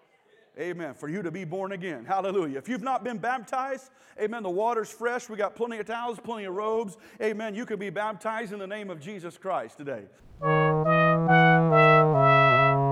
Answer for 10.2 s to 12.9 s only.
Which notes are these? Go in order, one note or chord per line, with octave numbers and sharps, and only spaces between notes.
D#3 C#5
E3 D#5
E3 F#5
D#3 E5
C#3 E5
B2
C#3